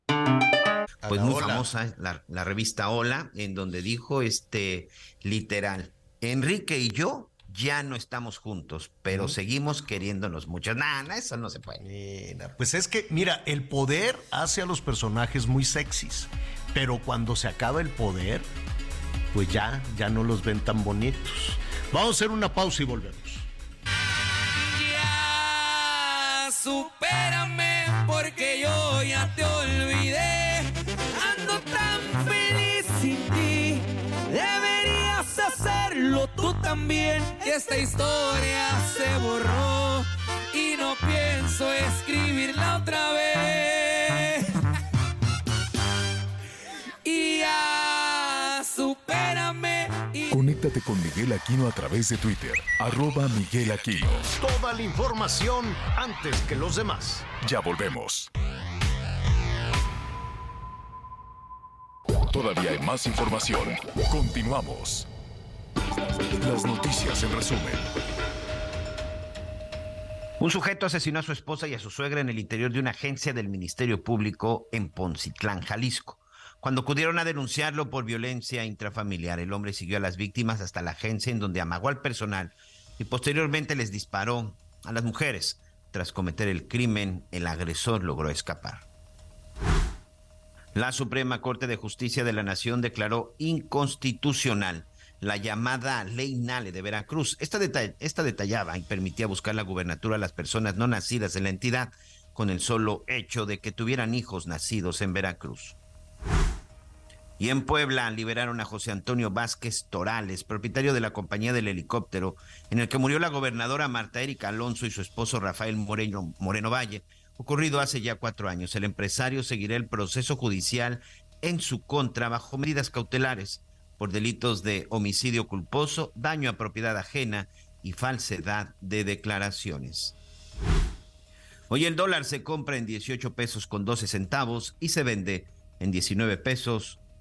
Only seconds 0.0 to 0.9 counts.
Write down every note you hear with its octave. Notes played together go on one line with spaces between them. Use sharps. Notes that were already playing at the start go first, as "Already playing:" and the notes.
D3
C3
G5
D5
G#3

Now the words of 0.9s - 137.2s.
pues muy famosa, la, la revista Hola, en donde dijo este literal, Enrique y yo ya no estamos juntos, pero seguimos queriéndonos mucho. Nada, eso no se puede. Mira, pues es que, mira, el poder hace a los personajes muy sexys, pero cuando se acaba el poder, pues ya, ya no los ven tan bonitos. Vamos a hacer una pausa y volvemos. Ya, supérame porque yo ya te olvidé. Ando tan feliz sin ti. Deberías hacerlo tú también. Esta historia se borró y no pienso escribirla otra vez. Conéctate con Miguel Aquino a través de Twitter, arroba Miguel Aquino. Toda la información antes que los demás. Ya volvemos. Todavía hay más información. Continuamos. Las noticias en resumen. Un sujeto asesinó a su esposa y a su suegra en el interior de una agencia del Ministerio Público en Poncitlán, Jalisco. Cuando acudieron a denunciarlo por violencia intrafamiliar, el hombre siguió a las víctimas hasta la agencia en donde amagó al personal y posteriormente les disparó a las mujeres. Tras cometer el crimen, el agresor logró escapar. La Suprema Corte de Justicia de la Nación declaró inconstitucional la llamada Ley Nale de Veracruz. Esta, esta detallaba y permitía buscar la gubernatura a las personas no nacidas en la entidad con el solo hecho de que tuvieran hijos nacidos en Veracruz. Y en Puebla liberaron a José Antonio Vázquez Torales, propietario de la compañía del helicóptero, en el que murió la gobernadora Marta Erika Alonso y su esposo Rafael Moreno, Moreno Valle, ocurrido hace ya cuatro años. El empresario seguirá el proceso judicial en su contra bajo medidas cautelares por delitos de homicidio culposo, daño a propiedad ajena y falsedad de declaraciones. Hoy el dólar se compra en 18 pesos con 12 centavos y se vende en 19 pesos